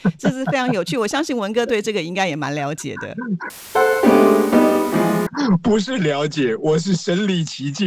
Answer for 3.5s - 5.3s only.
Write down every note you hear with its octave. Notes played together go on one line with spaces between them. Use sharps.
A4 C5 F#5
G#3 A3 B3 C#4 D4 G4
G3 B3 D#4
E3 F3 G#3